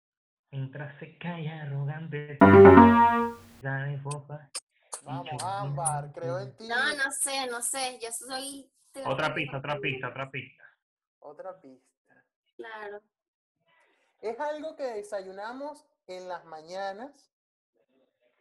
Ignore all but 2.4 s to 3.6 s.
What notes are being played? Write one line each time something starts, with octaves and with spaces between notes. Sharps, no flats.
G2
G3
F#2
A#3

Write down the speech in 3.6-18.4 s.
Sale fofa. Vamos. Ámbar, creo en ti. No, no sé, no sé. Yo soy. Otra pista, otra pista, otra pista. Otra pista. Claro. Es algo que desayunamos en las mañanas